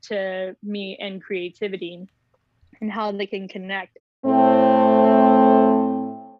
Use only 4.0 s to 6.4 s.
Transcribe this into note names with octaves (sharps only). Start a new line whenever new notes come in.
A2 A3 C4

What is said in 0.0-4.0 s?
to me and creativity and how they can connect.